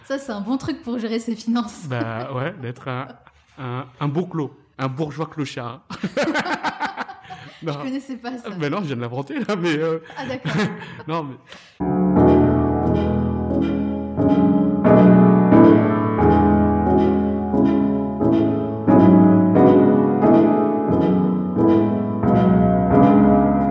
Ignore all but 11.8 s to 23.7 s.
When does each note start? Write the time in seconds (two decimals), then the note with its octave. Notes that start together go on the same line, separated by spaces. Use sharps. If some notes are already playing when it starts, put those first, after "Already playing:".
Already playing: D2 C#3 F#3
12.16 E2 B2 A3 D4 F#4
12.83 E2 B2 G#3
13.50 E3 G#3 C#4
14.18 F#2 D3 G#3 C#4
14.84 B2 F#3 A3 D4 G#4
15.52 A2 E3 A3 D4 A4
16.18 E2 D3 G#3
16.86 E3 G#3 C#4 F#4
17.53 C#3 G#3 C#4 E4
18.20 A2 E3 A3 C#4 G#4
18.87 G#2 F#3 C#4 E4 G#4
19.55 C#3 G#3 B3 D4 F#4
20.22 E3 A3 D4 G#4
20.88 F#2 E3 B3
21.56 A2 G#3 B3 E4 A4
22.23 C#2 B2 F#3
22.90 C#2 C#3 G#3 B3 D4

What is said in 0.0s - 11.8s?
Ça c'est un bon truc pour gérer ses finances. Bah ouais, d'être un un un bourclos, un bourgeois clochard. non, Je connaissais pas ça. mais non, je viens de l'inventer là, mais euh, Ah d'accord. non, mais